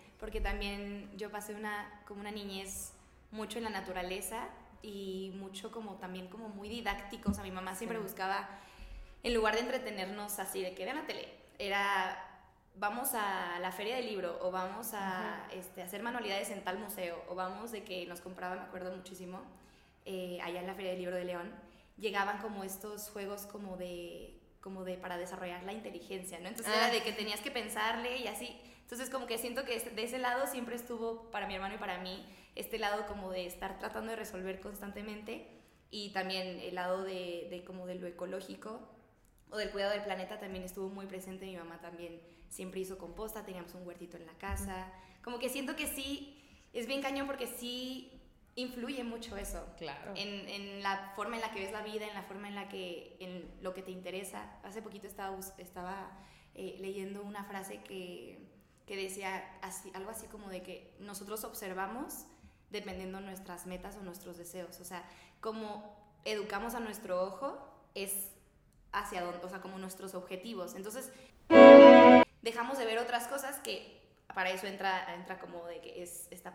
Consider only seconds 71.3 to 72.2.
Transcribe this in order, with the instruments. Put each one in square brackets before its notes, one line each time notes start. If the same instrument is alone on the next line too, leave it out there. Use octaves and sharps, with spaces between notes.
[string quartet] B3 E4 [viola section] C#4 A4 C#5
[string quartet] B3 E4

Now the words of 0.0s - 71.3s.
porque también yo pasé una, como una niñez mucho en la naturaleza y mucho como también como muy didáctico. O sea, mi mamá siempre buscaba, en lugar de entretenernos así, de que vean la tele, era vamos a la feria del libro o vamos a este, hacer manualidades en tal museo o vamos de que nos compraba, me acuerdo muchísimo, eh, allá en la feria del libro de León llegaban como estos juegos como de como de para desarrollar la inteligencia, ¿no? Entonces era ah. de que tenías que pensarle y así. Entonces como que siento que de ese lado siempre estuvo para mi hermano y para mí este lado como de estar tratando de resolver constantemente y también el lado de, de como de lo ecológico o del cuidado del planeta también estuvo muy presente. Mi mamá también siempre hizo composta, teníamos un huertito en la casa. Como que siento que sí, es bien cañón porque sí influye mucho eso. Claro. En, en, la forma en la que ves la vida, en la forma en la que, en lo que te interesa. Hace poquito estaba, estaba eh, leyendo una frase que, que decía así, algo así como de que nosotros observamos dependiendo nuestras metas o nuestros deseos. O sea, como educamos a nuestro ojo es hacia dónde, o sea, como nuestros objetivos. Entonces,